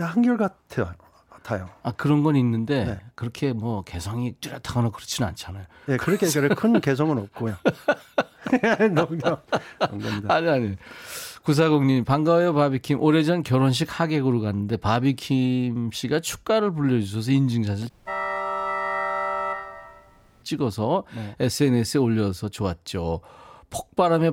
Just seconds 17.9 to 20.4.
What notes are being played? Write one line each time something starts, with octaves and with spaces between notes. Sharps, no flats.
G3 E5 A#5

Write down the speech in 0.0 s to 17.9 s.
한결 같아요. 같아요. 아 그런 건 있는데 네. 그렇게 뭐 개성이 뚜렷하거나 그렇지는 않잖아요. 예, 그렇게 큰 개성은 없고요. 농담, 농담입니다. 아니 아니. 구사공님 반가워요 바비킴. 오래전 결혼식 하객으로 갔는데 바비킴 씨가 축가를 불러주셔서 인증샷을